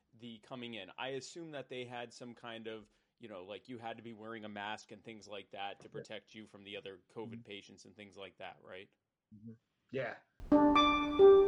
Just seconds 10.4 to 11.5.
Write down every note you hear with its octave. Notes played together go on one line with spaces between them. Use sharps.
D4
D6
G4